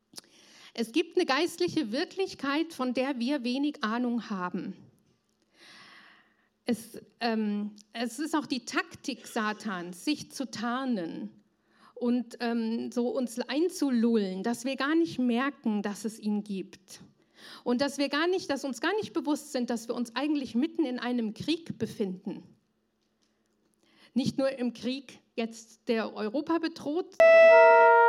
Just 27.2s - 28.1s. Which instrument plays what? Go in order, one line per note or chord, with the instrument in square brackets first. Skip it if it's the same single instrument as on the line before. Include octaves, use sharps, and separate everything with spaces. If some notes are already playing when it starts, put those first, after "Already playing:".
Already playing: [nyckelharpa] E5
[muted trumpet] A#4